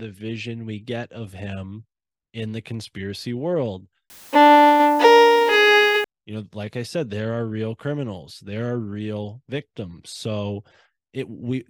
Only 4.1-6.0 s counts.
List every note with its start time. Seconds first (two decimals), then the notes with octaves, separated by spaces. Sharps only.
4.33 D4
5.00 A#4
5.50 G#4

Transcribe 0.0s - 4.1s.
the vision we get of him in the conspiracy world.